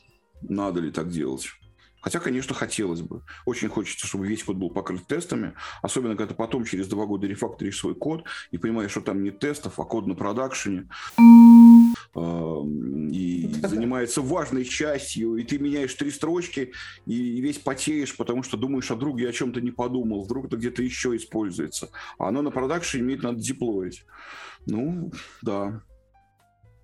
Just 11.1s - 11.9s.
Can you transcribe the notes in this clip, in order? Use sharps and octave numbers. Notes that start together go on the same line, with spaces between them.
A#3